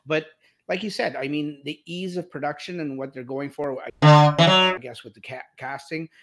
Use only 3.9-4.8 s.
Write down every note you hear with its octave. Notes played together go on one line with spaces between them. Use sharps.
D3
E3
F#3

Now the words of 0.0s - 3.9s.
But like you said, I mean, the ease of production and what they're going for, I